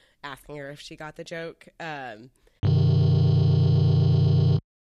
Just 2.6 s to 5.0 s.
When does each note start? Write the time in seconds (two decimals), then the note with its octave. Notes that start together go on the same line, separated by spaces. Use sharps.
2.63 G2 C3 D#3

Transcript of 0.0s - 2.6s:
asking her if she got the joke, um,